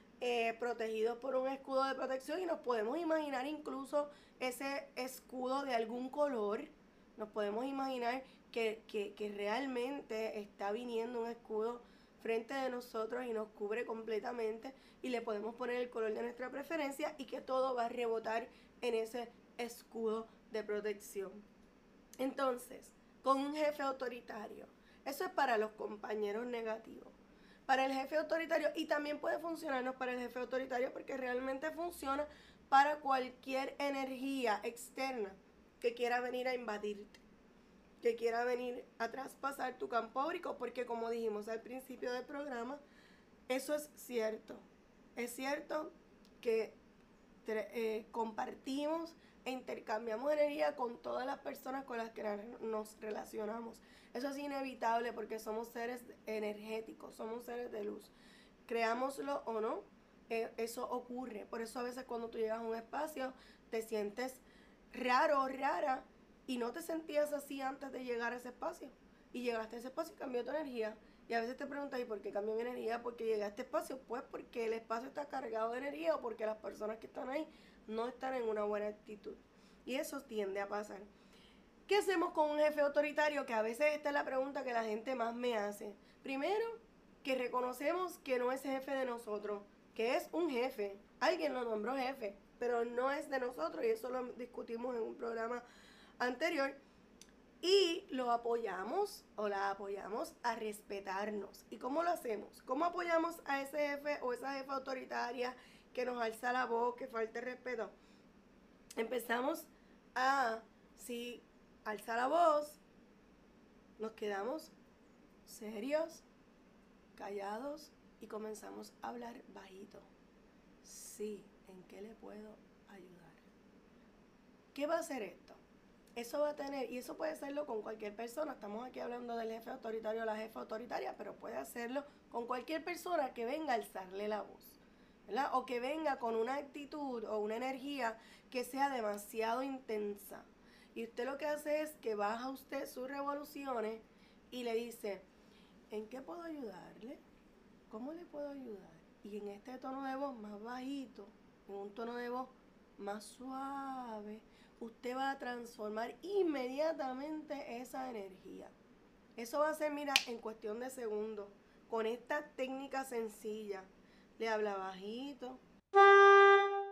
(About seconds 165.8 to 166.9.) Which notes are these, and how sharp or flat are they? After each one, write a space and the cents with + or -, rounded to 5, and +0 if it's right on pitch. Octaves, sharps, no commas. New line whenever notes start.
G4 +25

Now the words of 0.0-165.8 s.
eh, protegidos por un escudo de protección y nos podemos imaginar incluso ese escudo de algún color. Nos podemos imaginar que, realmente está viniendo un escudo frente de nosotros y nos cubre completamente y le podemos poner el color de nuestra preferencia y que todo va a rebotar en ese escudo de protección. Entonces, con un jefe autoritario, eso es para los compañeros negativos. Para el jefe autoritario y también puede funcionarnos para el jefe autoritario porque realmente funciona para cualquier energía externa que quiera venir a invadirte que quiera venir a traspasar tu campo áurico, porque como dijimos al principio del programa, eso es cierto. Es cierto que eh, compartimos e intercambiamos energía con todas las personas con las que nos relacionamos. Eso es inevitable porque somos seres energéticos, somos seres de luz. Creámoslo o no, eso ocurre. Por eso a veces cuando tú llegas a un espacio te sientes raro o rara y no te sentías así antes de llegar a ese espacio. Y llegaste a ese espacio y cambió tu energía. Y a veces te preguntas, ¿y por qué cambió mi energía? Porque llegué a este espacio. Pues porque el espacio está cargado de energía o porque las personas que están ahí no están en una buena actitud. Y eso tiende a pasar. ¿Qué hacemos con un jefe autoritario? Que a veces esta es la pregunta que la gente más me hace. Primero, que reconocemos que no es jefe de nosotros, que es un jefe. Alguien lo nombró jefe, pero no es de nosotros y eso lo discutimos en un programa anterior. Y lo apoyamos o la apoyamos a respetarnos. ¿Y cómo lo hacemos? ¿Cómo apoyamos a ese jefe o esa jefa autoritaria que nos alza la voz, que falte respeto? Empezamos a, si alza la voz, nos quedamos serios, callados y comenzamos a hablar bajito. Sí, ¿en qué le puedo ayudar? ¿Qué va a hacer esto? Eso va a tener, y eso puede hacerlo con cualquier persona, estamos aquí hablando del jefe autoritario o la jefa autoritaria, pero puede hacerlo con cualquier persona que venga a alzarle la voz. ¿verdad? O que venga con una actitud o una energía que sea demasiado intensa. Y usted lo que hace es que baja usted sus revoluciones y le dice, ¿en qué puedo ayudarle? ¿Cómo le puedo ayudar? Y en este tono de voz más bajito, en un tono de voz más suave, usted va a transformar inmediatamente esa energía. Eso va a ser, mira, en cuestión de segundos, con esta técnica sencilla. Le habla bajito,